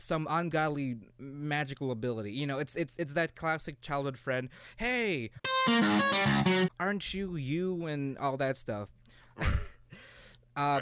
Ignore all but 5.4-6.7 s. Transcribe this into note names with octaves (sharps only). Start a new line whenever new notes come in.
C5
A#3
G#2
C#5
G3
C#2
F#3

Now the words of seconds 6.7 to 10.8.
aren't you you and all that stuff. uh,